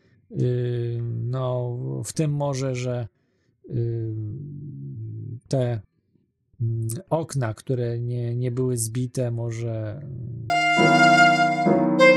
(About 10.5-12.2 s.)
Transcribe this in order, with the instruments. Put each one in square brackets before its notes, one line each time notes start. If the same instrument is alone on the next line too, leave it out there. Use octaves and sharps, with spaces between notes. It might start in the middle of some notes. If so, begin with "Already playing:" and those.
Already playing: [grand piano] D#3 [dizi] F5
[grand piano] D#3 F#3 B3 E4
D#3 F#3 B3 E4
[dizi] C5